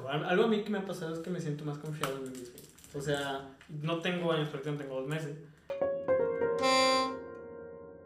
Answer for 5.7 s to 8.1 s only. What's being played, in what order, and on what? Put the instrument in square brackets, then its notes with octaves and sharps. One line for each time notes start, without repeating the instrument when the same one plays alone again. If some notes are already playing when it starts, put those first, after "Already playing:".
Already playing: [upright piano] C#5
C#5
C5
A#4
A#4
[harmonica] C4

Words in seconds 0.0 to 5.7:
güey. Algo a mí que me ha pasado es que me siento más confiado en mí mismo. O sea, no tengo años, no tengo dos meses.